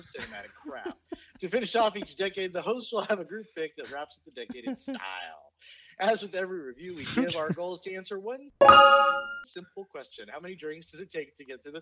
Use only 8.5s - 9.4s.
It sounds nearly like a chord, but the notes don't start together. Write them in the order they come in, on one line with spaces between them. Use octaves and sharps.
C#5 G#5 D#6 F6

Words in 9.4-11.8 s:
simple question How many drinks does it take to get through the